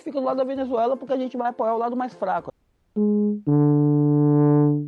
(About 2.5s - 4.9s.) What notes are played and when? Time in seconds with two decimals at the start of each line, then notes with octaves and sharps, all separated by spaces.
2.97 G#3
3.48 D3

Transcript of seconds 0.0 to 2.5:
fica do lado da Venezuela porque a gente vai apoiar o lado mais fraco.